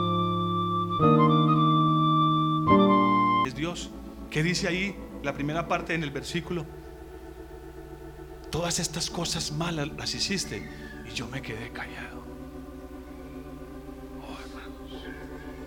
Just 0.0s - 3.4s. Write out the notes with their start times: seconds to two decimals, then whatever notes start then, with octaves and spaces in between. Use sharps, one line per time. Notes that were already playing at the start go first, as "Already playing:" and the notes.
Already playing: G#2 F3 D6
0.89 D6
0.99 D#3 A#3 D4 D#6
1.18 C6
1.29 D6
1.47 D#6
1.56 D6
2.67 A#2 G3 D4 C6
2.78 D6
2.88 C6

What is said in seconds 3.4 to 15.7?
es Dios? ¿Qué dice ahí la primera parte en el versículo? Todas estas cosas malas las hiciste y yo me quedé callado. Oh, hermanos.